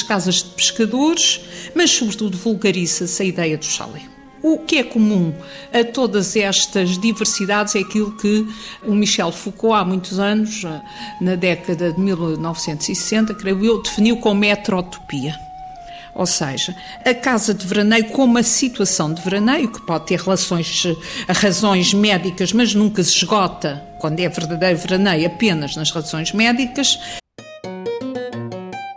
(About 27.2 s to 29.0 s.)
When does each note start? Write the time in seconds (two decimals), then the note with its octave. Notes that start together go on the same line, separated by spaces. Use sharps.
27.38 D#5
27.64 F#3
27.86 A#4
28.01 C4
28.15 B3
28.32 A#2
28.52 F#3
28.72 G5